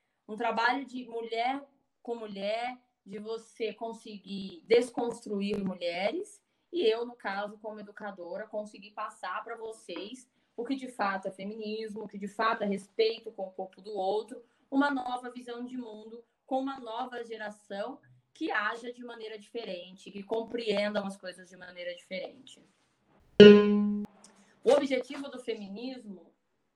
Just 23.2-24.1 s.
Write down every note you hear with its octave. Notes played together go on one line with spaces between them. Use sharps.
G#3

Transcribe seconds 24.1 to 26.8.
O objetivo do feminismo,